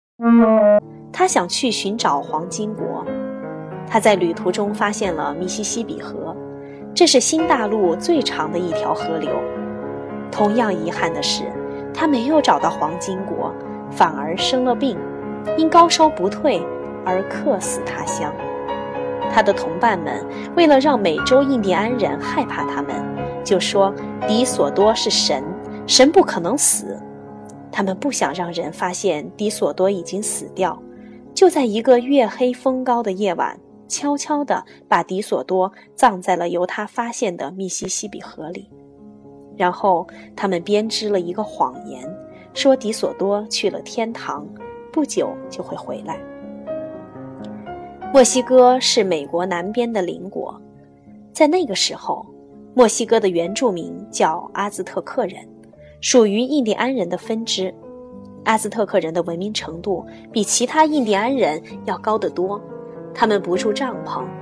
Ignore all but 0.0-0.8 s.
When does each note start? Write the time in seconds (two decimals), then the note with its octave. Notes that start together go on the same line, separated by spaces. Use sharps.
0.22 A#3
0.41 A3
0.59 G#3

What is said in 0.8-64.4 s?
他想去寻找黄金国。他在旅途中发现了密西西比河，这是新大陆最长的一条河流。同样遗憾的是，他没有找到黄金国。反而生了病，因高烧不退而客死他乡。他的同伴们为了让美洲印第安人害怕他们，就说迪索多是神，神不可能死。他们不想让人发现迪索多已经死掉，就在一个月黑风高的夜晚，悄悄地把迪索多葬在了由他发现的密西西比河里。然后他们编织了一个谎言。说迪索多去了天堂，不久就会回来。墨西哥是美国南边的邻国，在那个时候，墨西哥的原住民叫阿兹特克人，属于印第安人的分支。阿兹特克人的文明程度比其他印第安人要高得多，他们不住帐篷，